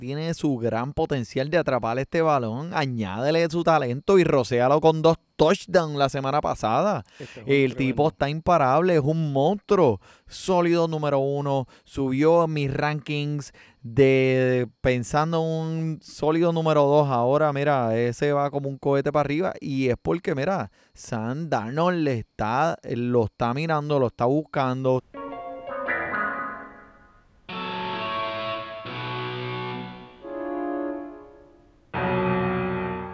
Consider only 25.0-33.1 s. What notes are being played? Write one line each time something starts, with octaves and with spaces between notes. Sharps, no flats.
C#4 A#4
C5 F5
B3 C4 C#5
E2 B3 E4 A#4 D5 F5
G#3 A#3 B3 C#4 E5 F5
F#3 A4
E4 C#5
B1 B2
D4 E4 F4 G#4 C#5
C2 F2 B2 F#3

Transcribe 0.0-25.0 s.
tiene su gran potencial de atrapar este balón, añádele su talento y rocéalo con dos touchdowns la semana pasada. Este es El tipo está imparable, es un monstruo. Sólido número uno. Subió mis rankings de pensando en un sólido número dos. Ahora, mira, ese va como un cohete para arriba. Y es porque, mira, Sam Darnold le está, lo está mirando, lo está buscando.